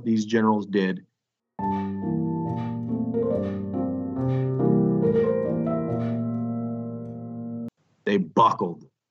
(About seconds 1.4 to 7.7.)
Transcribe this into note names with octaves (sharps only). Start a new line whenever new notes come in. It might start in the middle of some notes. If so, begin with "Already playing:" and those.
G2 A5
E3 A#3
A#2
A3 C4
A#4
C5
G2 D5
F3 C4
C3
E3 G3 A#3
A2 A#4
A#4
C5
E3 A#3 D5
E5
A#2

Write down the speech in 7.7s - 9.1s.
They buckled.